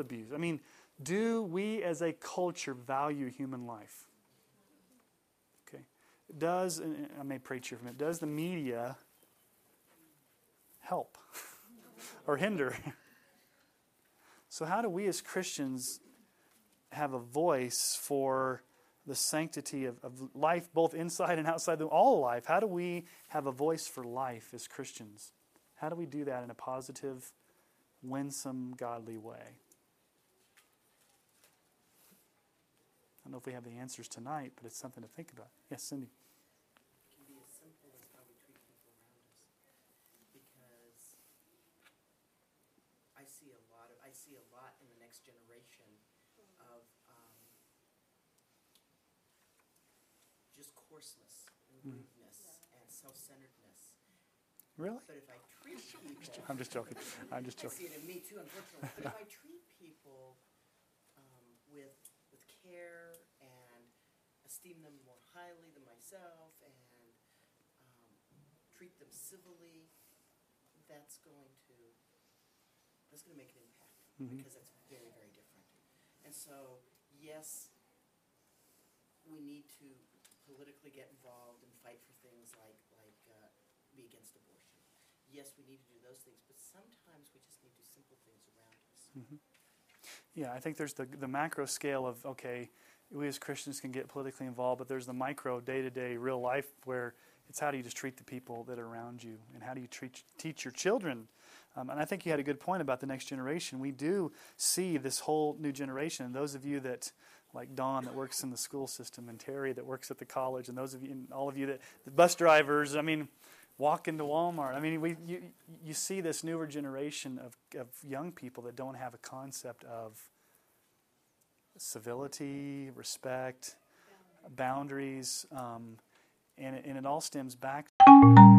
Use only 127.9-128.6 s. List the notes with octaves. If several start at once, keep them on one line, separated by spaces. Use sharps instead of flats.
G5
C#4 G#5
A#2
G3 A#5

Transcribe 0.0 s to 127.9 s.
abuse. I mean, do we as a culture value human life? Okay. Does, I may preach here from it, does the media help or hinder? So, how do we as Christians have a voice for the sanctity of, of life, both inside and outside all life? How do we have a voice for life as Christians? How do we do that in a positive, winsome, godly way? I don't know if we have the answers tonight, but it's something to think about. Yes, Cindy. see a lot in the next generation of um, just coarseness and Mm. rudeness and self-centeredness. Really? But if I treat people, I'm just joking. I'm just I see joking. it in me too, unfortunately. But if I treat people um, with with care and esteem them more highly than myself and um, treat them civilly, that's going to that's going to make an impact Mhm. because that's very very different. And so yes, we need to politically get involved and fight for things like like uh, be against abortion. Yes, we need to do those things, but sometimes we just need to do simple things around us. Yeah, I think there's the, the macro scale of, okay, we as Christians can get politically involved, but there's the micro, day to day, real life where it's how do you just treat the people that are around you and how do you treat, teach your children. Um, and I think you had a good point about the next generation. We do see this whole new generation. And those of you that, like Don, that works in the school system, and Terry that works at the college, and those of you, and all of you that, the bus drivers, I mean, walk into Walmart. I mean, we, you, you see this newer generation of, of young people that don't have a concept of civility, respect, boundaries, um, and, it, and it all stems back